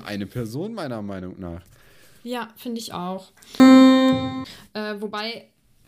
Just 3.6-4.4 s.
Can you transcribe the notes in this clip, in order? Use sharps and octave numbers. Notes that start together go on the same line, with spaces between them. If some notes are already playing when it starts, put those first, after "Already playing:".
Already playing: C4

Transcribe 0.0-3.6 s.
eine Person meiner Meinung nach. Ja, finde ich auch.